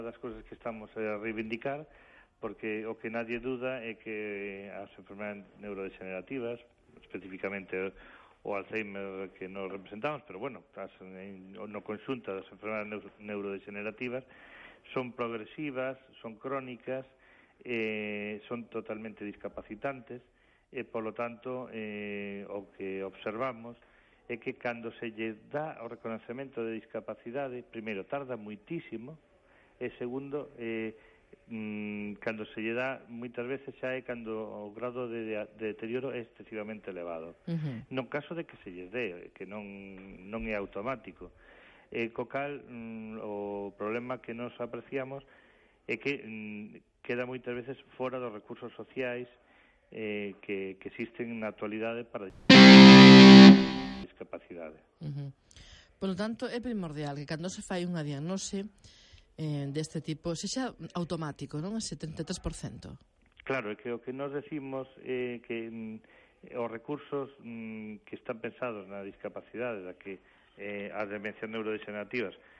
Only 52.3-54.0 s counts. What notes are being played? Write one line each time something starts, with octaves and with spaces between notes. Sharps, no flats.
G3 C4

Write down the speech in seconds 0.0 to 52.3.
das cousas que estamos a reivindicar porque o que nadie duda é que as enfermedades neurodegenerativas, especificamente o Alzheimer que nos representamos, pero bueno, as, en, no conxunto das enfermedades neurodegenerativas, son progresivas, son crónicas, eh, son totalmente discapacitantes, e polo tanto eh, o que observamos é que cando se lle dá o reconocemento de discapacidade, primeiro, tarda muitísimo, e segundo, eh, mm, cando se lle dá, moitas veces xa é cando o grado de, de deterioro é excesivamente elevado. Uh -huh. No caso de que se lle dé, eh, que non, non é automático. E co cal, mm, o problema que nos apreciamos é que mm, queda moitas veces fora dos recursos sociais eh, que, que existen na actualidade para